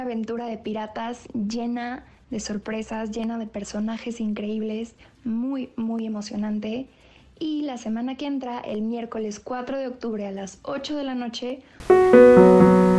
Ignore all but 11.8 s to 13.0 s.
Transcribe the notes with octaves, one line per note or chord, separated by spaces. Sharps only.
F#4
B3
F#3
F#3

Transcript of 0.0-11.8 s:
aventura de piratas llena de sorpresas, llena de personajes increíbles, muy, muy emocionante. Y la semana que entra, el miércoles 4 de octubre a las 8 de la noche,